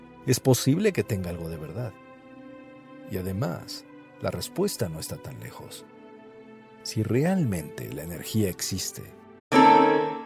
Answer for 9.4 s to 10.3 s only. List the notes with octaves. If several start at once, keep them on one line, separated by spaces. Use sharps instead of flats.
D#3 A#3 C4 C#4 A4